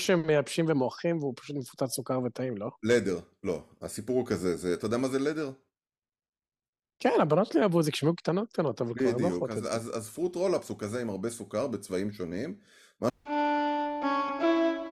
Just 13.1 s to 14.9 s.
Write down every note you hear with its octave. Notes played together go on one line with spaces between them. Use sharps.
D4
C#4
E4